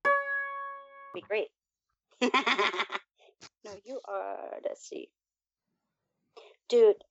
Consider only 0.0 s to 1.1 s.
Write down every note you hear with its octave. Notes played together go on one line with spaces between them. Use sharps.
C#5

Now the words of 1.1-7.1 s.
to be great. no, you are. Let's see dude